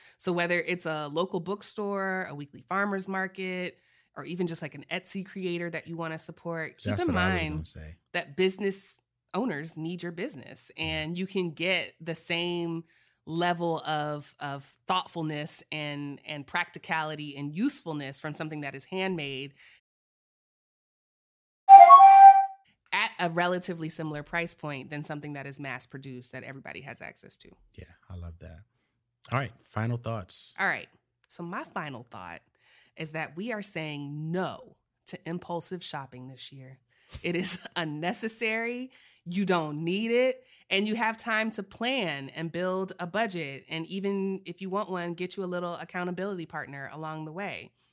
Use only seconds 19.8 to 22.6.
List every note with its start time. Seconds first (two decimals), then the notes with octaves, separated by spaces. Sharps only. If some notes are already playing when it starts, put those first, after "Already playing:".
21.69 G5
21.79 F5
21.89 C#6
21.99 G5